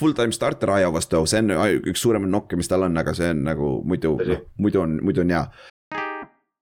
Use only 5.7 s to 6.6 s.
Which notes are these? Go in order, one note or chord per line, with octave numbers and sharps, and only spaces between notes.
D#4 G4 G#4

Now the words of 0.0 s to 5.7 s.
full-time starter Aja vastu, see on üks suuremaid nokke, mis tal on, aga see on nagu muidu, noh, muidu on, muidu on hea.